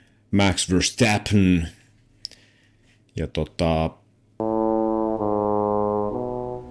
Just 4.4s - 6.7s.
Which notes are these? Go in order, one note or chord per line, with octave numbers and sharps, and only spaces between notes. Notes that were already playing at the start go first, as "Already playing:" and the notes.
Already playing: A2
G#2
B2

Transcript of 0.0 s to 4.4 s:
Max Verstappen. Ja tota,